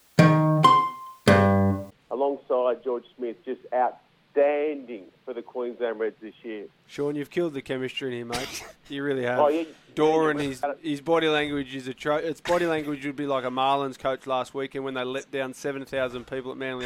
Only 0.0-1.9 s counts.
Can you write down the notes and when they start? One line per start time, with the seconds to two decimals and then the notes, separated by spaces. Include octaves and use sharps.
0.19 D#3
0.64 C6
1.28 G2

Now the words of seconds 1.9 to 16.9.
alongside George Smith just outstanding for the Queensland Reds this year. Sean, you've killed the chemistry in here, mate. You really have. Oh, yeah, Dora yeah, and his, his body language is a tro- its body language would be like a Marlins coach last weekend when they let down seven thousand people at Manly